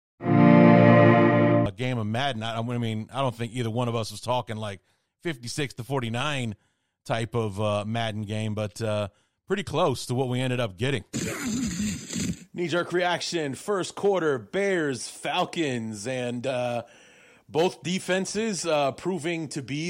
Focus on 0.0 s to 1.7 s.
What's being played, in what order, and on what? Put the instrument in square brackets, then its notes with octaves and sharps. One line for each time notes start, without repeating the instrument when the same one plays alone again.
[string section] A#2 D3 F3